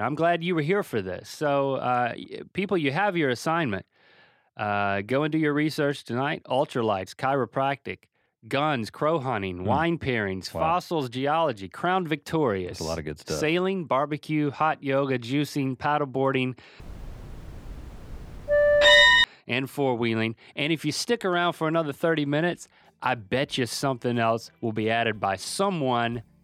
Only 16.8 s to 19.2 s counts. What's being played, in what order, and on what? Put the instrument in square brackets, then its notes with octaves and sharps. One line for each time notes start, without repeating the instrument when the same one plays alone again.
[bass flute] D5
[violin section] B5 A#6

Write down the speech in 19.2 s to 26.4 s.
and four wheeling. And if you stick around for another 30 minutes, I bet you something else will be added by someone